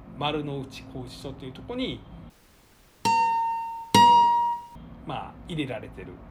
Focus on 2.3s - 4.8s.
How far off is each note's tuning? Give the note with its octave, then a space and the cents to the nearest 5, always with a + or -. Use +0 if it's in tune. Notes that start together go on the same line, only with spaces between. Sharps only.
A#5 -30
A#5 +30